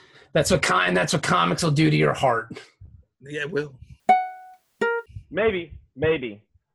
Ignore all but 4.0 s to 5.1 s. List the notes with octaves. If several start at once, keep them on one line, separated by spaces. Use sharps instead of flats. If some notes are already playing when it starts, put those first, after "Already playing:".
F#5
A#4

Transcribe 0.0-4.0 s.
That's what kind. That's what comics will do to your heart. Yeah, it will.